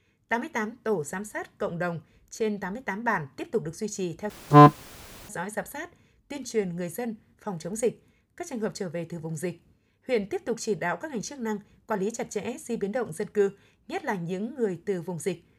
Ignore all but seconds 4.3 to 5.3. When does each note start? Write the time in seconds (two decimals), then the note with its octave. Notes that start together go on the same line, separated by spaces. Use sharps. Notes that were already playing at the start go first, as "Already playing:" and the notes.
4.52 D3